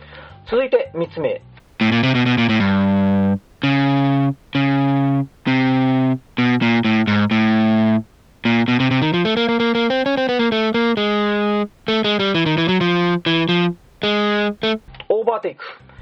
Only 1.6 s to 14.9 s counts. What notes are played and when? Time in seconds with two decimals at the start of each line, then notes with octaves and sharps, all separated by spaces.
1.81 A2
1.92 A#2
2.03 C3
2.15 B2
2.26 B2
2.38 A#2
2.49 A2
2.60 G2
3.63 C#3
4.55 C#3
5.47 C3
6.38 B2
6.62 A#2
6.85 A2
7.07 G#2
7.31 A2
8.45 A#2
8.68 B2
8.80 C3
8.91 C3
9.02 D#3
9.14 F3
9.25 A3
9.37 A#3
9.49 A#3
9.60 A#3
9.75 A#3
9.90 C4
10.06 C#4
10.17 C4
10.29 B3
10.39 A#3
10.52 A3
10.74 A#3
10.97 G#3
11.88 A3
12.04 G#3
12.20 G3
12.35 E3
12.46 D#3
12.58 E3
12.69 F#3
12.81 F3
13.26 E3
13.49 F3
14.03 G#3
14.63 A3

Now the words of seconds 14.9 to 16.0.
オーバーテイク。